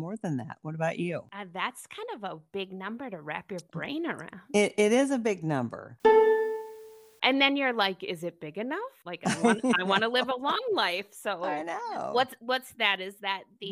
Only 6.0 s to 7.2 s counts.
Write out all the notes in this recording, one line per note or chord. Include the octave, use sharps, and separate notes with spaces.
A4